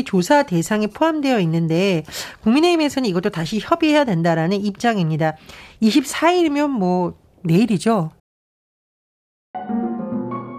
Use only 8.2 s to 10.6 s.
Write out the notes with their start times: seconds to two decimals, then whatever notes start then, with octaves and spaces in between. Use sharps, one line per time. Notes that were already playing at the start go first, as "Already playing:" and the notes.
9.55 F#5
9.69 A#3
9.83 F4
9.99 F3
10.12 B2
10.31 C#6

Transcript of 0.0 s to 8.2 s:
조사 대상에 포함되어 있는데 국민의힘에서는 이것도 다시 협의해야 된다라는 입장입니다. 24일이면 뭐 내일이죠.